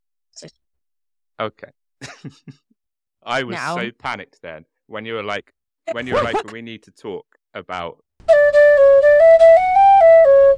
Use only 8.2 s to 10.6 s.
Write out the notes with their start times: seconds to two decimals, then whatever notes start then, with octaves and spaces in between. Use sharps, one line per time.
8.28 E5
8.33 D5
8.53 D5
8.77 C#5
9.01 D5
9.20 E5
9.39 E5
9.57 F#5
9.75 G5
10.00 E5
10.25 C#5